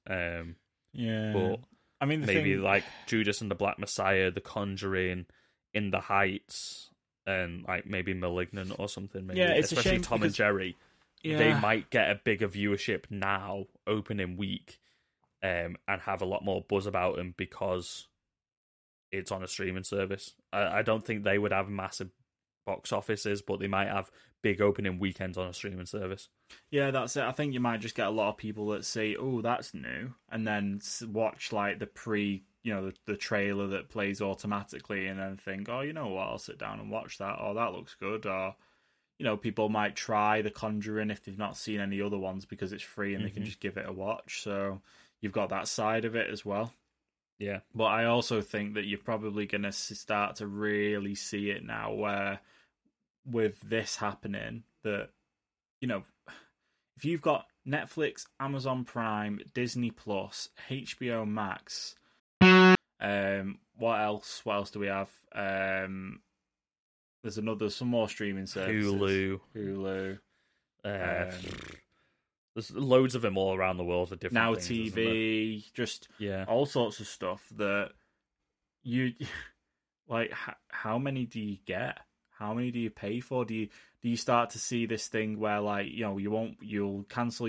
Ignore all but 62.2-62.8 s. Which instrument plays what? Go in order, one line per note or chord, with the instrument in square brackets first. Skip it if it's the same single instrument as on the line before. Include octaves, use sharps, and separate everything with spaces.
[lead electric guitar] F#3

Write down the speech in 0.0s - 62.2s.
Um, yeah, but I mean, the maybe thing, like Judas and the Black Messiah, The Conjuring, In the Heights, and like maybe Malignant or something. Maybe. Yeah, it's a especially shame Tom and Jerry. yeah, They might get a bigger viewership now, opening week, um, and have a lot more buzz about them because it's on a streaming service. I, I don't think they would have massive box offices, but they might have big opening weekends on a streaming service. Yeah, that's it. I think you might just get a lot of people that say, "Oh, that's new," and then watch like the pre, you know, the, the trailer that plays automatically, and then think, "Oh, you know what? I'll sit down and watch that." Or that looks good. Or you know, people might try The Conjuring if they've not seen any other ones because it's free and they can mm-hmm. just give it a watch. So you've got that side of it as well. Yeah, But I also think that you're probably going to start to really see it now, where with this happening, that you know, if you've got Netflix, Amazon Prime, Disney Plus, HBO Max,